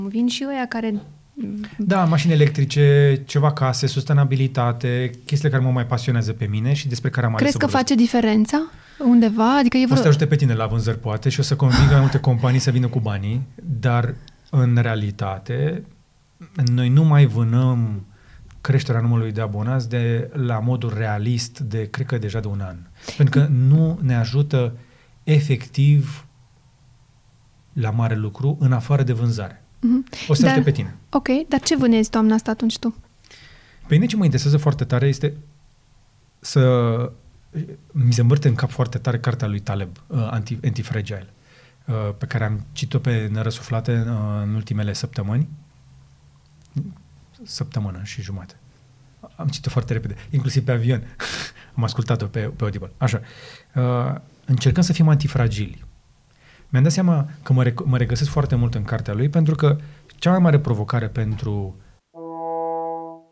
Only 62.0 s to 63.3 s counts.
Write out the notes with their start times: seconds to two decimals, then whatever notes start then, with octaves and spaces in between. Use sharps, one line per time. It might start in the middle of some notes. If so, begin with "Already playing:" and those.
62.16 E3